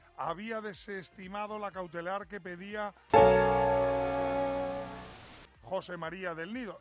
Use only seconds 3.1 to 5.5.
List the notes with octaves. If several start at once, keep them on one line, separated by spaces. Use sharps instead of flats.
B1 C#4 A4 A#4 C#5 F5 G#5 A5